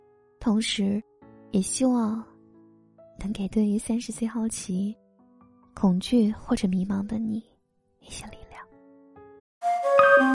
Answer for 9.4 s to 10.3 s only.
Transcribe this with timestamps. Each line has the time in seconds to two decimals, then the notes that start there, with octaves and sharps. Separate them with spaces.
9.63 F5
9.83 C#5
9.99 D#6 G6
10.19 C4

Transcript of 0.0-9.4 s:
同时，也希望能给对于三十岁好奇。恐惧或者迷茫的你，一些力量。